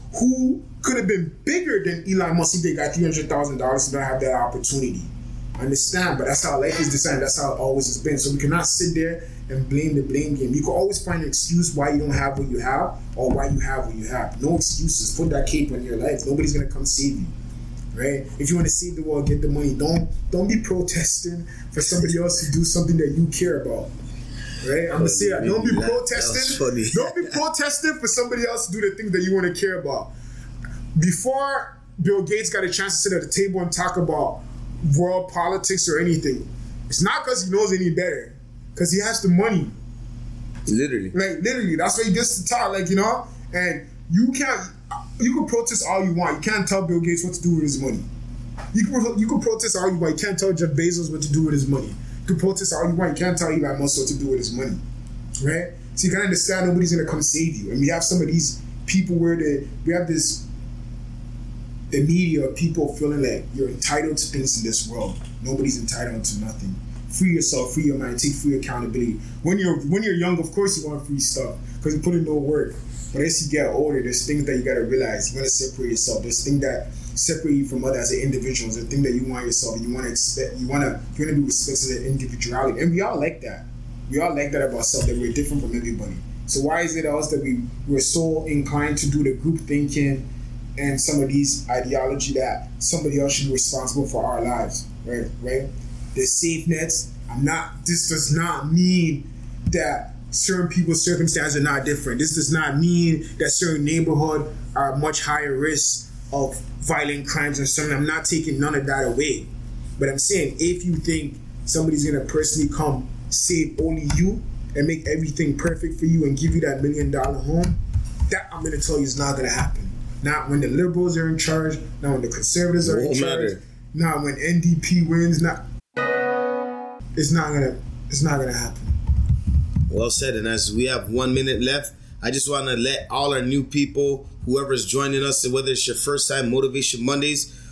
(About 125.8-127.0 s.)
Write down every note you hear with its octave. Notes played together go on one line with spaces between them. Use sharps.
B3 C#4 B4 D#5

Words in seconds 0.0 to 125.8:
who could have been bigger than Elon Musk if they got three hundred thousand dollars and don't have that opportunity. I understand, but that's how life is designed. That's how it always has been. So we cannot sit there and blame the blame game. You can always find an excuse why you don't have what you have or why you have what you have. No excuses. Put that cape on your life. Nobody's gonna come save you. Right? If you want to save the world, get the money. Don't don't be protesting for somebody else to do something that you care about. Right? I'm gonna say that. Don't be was protesting. funny. Don't be protesting for somebody else to do the things that you want to care about. Before Bill Gates got a chance to sit at the table and talk about world politics or anything, it's not because he knows any better, because he has the money. Literally. Like literally, that's why he gets to talk. Like you know, and you can't. You can protest all you want. You can't tell Bill Gates what to do with his money. You can you can protest all you want. You can't tell Jeff Bezos what to do with his money. Can protest all you want. You can't tell Elon Musk what to do with his money, right? So you gotta understand nobody's gonna come save you. And we have some of these people where they we have this the media people feeling like you're entitled to things in this world. Nobody's entitled to nothing. Free yourself, free your mind, take free accountability. When you're when you're young, of course you want free stuff because you put in no work. But as you get older, there's things that you gotta realize. You gotta separate yourself. There's things that separate you from others as an individual. There's a thing that you want yourself. You want to expect. You want to. You want to be respected as individuality, and we all like that. We all like that about ourselves. That we're different from everybody. So why is it us that we we're so inclined to do the group thinking and some of these ideology that somebody else should be responsible for our lives, right? Right? The safe nets. I'm not. This does not mean that certain people's circumstances are not different. This does not mean that certain neighborhood are much higher risk of violent crimes and something. I'm not taking none of that away. But I'm saying if you think somebody's gonna personally come save only you and make everything perfect for you and give you that million dollar home, that I'm gonna tell you is not gonna happen. Not when the liberals are in charge, not when the conservatives are in charge, matter. not when NDP wins, not